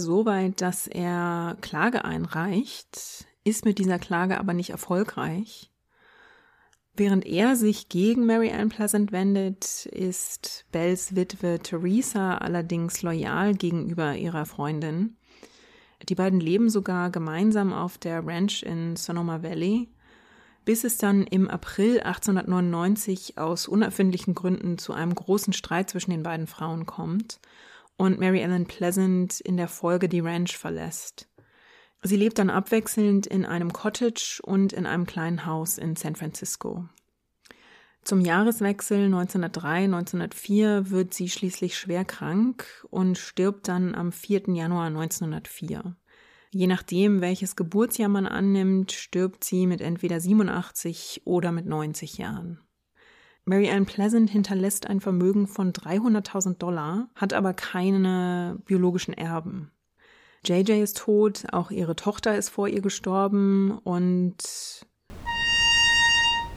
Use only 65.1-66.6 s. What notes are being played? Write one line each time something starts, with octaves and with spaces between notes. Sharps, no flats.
A#5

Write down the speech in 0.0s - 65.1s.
so weit, dass er Klage einreicht, ist mit dieser Klage aber nicht erfolgreich. Während er sich gegen Mary Ann Pleasant wendet, ist Bells Witwe Theresa allerdings loyal gegenüber ihrer Freundin die beiden leben sogar gemeinsam auf der Ranch in Sonoma Valley, bis es dann im April 1899 aus unerfindlichen Gründen zu einem großen Streit zwischen den beiden Frauen kommt und Mary Ellen Pleasant in der Folge die Ranch verlässt. Sie lebt dann abwechselnd in einem Cottage und in einem kleinen Haus in San Francisco. Zum Jahreswechsel 1903-1904 wird sie schließlich schwer krank und stirbt dann am 4. Januar 1904. Je nachdem, welches Geburtsjahr man annimmt, stirbt sie mit entweder 87 oder mit 90 Jahren. Mary Ann Pleasant hinterlässt ein Vermögen von 300.000 Dollar, hat aber keine biologischen Erben. JJ ist tot, auch ihre Tochter ist vor ihr gestorben und